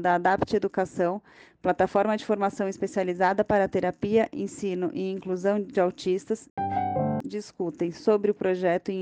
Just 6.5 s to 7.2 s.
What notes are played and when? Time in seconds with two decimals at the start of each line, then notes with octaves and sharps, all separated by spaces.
6.58 G2 G5
6.71 G5
6.76 F#5
6.95 D3 C5
6.99 A3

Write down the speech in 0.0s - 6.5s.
da Adapt Educação, plataforma de formação especializada para terapia, ensino e inclusão de autistas,